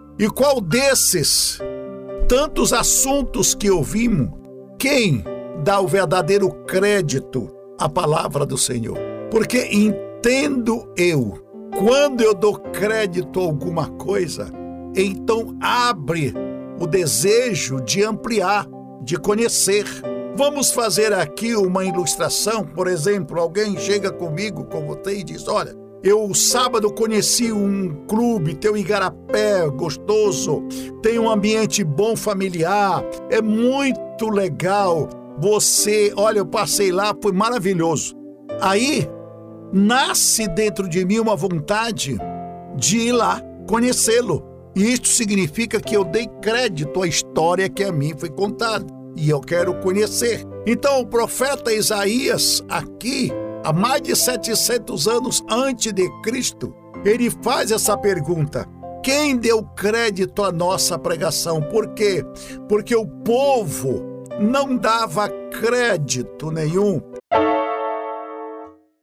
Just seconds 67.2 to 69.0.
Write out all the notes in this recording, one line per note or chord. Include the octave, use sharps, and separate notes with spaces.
D#4 A4 C#5 E5 F5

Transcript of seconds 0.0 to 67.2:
E qual desses tantos assuntos que ouvimos, quem dá o verdadeiro crédito à palavra do Senhor? Porque entendo eu, quando eu dou crédito a alguma coisa, então abre o desejo de ampliar, de conhecer. Vamos fazer aqui uma ilustração. Por exemplo, alguém chega comigo, como você, e diz: Olha, eu sábado conheci um clube, tem um igarapé gostoso, tem um ambiente bom familiar, é muito legal. Você, olha, eu passei lá, foi maravilhoso. Aí nasce dentro de mim uma vontade de ir lá conhecê-lo. E isto significa que eu dei crédito à história que a mim foi contada e eu quero conhecer. Então, o profeta Isaías, aqui, há mais de 700 anos antes de Cristo, ele faz essa pergunta: quem deu crédito à nossa pregação? Por quê? Porque o povo não dava crédito nenhum,